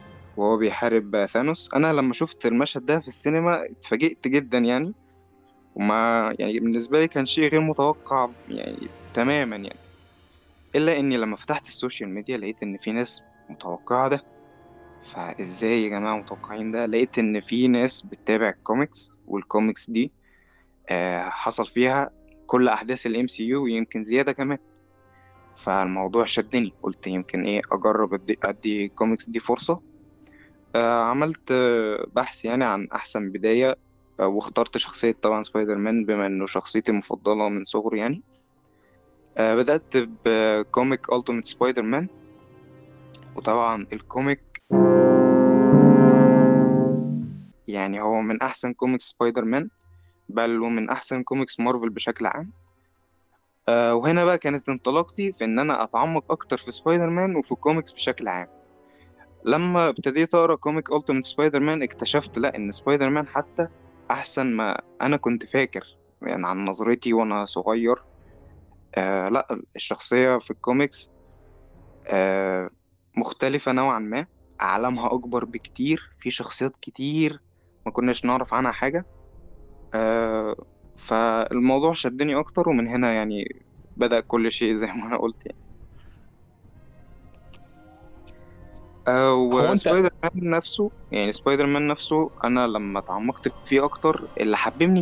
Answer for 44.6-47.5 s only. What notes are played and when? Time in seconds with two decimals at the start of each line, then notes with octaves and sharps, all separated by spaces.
44.72 G#2 C3 G3 F4
45.72 D3 G3 A#3